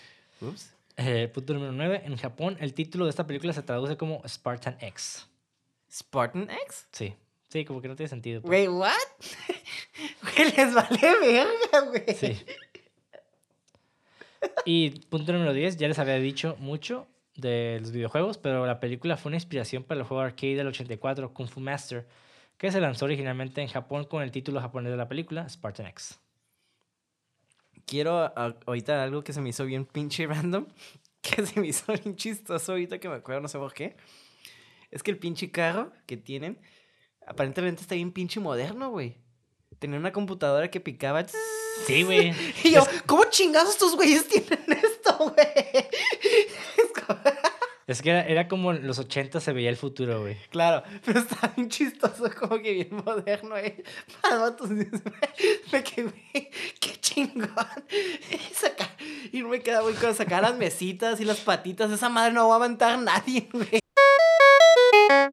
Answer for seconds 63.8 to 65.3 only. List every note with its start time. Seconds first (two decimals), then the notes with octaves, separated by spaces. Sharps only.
63.97 C#5
64.19 E5
64.40 C#5
64.60 E5
64.77 B4
64.93 G#4
65.09 C#4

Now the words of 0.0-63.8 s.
Ups. Eh, punto número 9. En Japón, el título de esta película se traduce como Spartan X. ¿Spartan X? Sí. Sí, como que no tiene sentido. pero- Güey, ¿what? Güey, les vale verga, güey. Sí. Y punto número 10, ya les había dicho mucho de los videojuegos, pero la película fue una inspiración para el juego arcade del 84, Kung Fu Master, que se lanzó originalmente en Japón con el título japonés de la película, Spartan X. Quiero ahorita algo que se me hizo bien pinche random, que se me hizo bien chistoso ahorita que me acuerdo, no sé por qué. Es que el pinche carro que tienen, aparentemente está bien pinche moderno, güey. tenía una computadora que picaba. Sí, güey. Y yo, ¿cómo chingados estos güeyes tienen esto, güey? Es que era, era como en los 80 se veía el futuro, güey. Claro, pero está bien chistoso, como que bien moderno, eh. Me quedé, güey, qué chingón. Y, saca- y no me queda, güey, con sacar las mesitas y las patitas. Esa madre no va a aguantar nadie, güey.